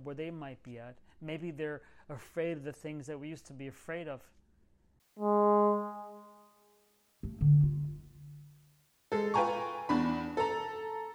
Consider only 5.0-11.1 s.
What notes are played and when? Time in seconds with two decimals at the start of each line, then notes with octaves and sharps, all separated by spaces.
5.20 G#3
7.23 A3
7.41 D3
7.63 F4
9.12 G#3 A4
9.34 F4 B4 G5 G#5 A#5 C#6
9.89 E2 D4 B5
10.37 A4 A#5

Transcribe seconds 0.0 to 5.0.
where they might be at. Maybe they're afraid of the things that we used to be afraid of.